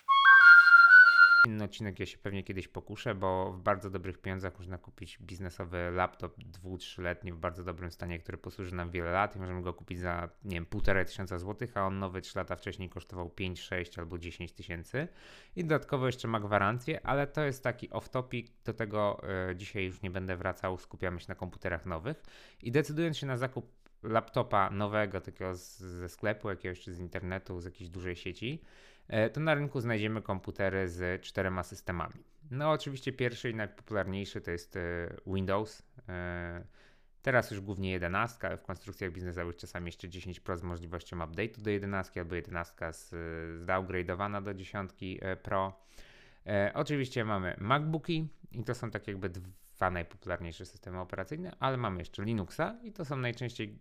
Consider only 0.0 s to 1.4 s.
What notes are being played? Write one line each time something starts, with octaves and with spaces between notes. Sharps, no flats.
C#6
G6
F6
F6
F6
F#6
F6
F6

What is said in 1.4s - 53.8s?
inny odcinek, ja się pewnie kiedyś pokuszę, bo w bardzo dobrych pieniądzach można kupić biznesowy laptop dwu, trzyletni w bardzo dobrym stanie, który posłuży nam wiele lat i możemy go kupić za, nie wiem, półtora tysiąca złotych, a on nowy 3 lata wcześniej kosztował 5, 6 albo 10 tysięcy. I dodatkowo jeszcze ma gwarancję, ale to jest taki off-topic, do tego e, dzisiaj już nie będę wracał, skupiamy się na komputerach nowych i decydując się na zakup laptopa nowego, takiego z, ze sklepu jakiegoś czy z internetu, z jakiejś dużej sieci, e, to na rynku znajdziemy komputery z czterema systemami. No oczywiście pierwszy i najpopularniejszy to jest Windows. Teraz już głównie 11, ale w konstrukcjach biznesowych czasami jeszcze 10 Pro z możliwością update'u do 11 albo 11 z, zdowngrade'owana do 10 e, Pro. E, oczywiście mamy MacBooki i to są tak jakby dwa najpopularniejsze systemy operacyjne, ale mamy jeszcze Linuxa i to są najczęściej